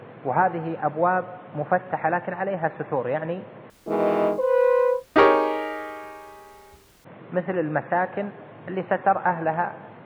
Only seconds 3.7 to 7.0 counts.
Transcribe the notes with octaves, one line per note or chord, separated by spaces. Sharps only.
B2 D#3 E3 G#3
B4 C5
D#4 G4 G#4 A#4 C#5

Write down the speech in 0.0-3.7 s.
وهذه أبواب مفتحة لكن عليها ستور يعني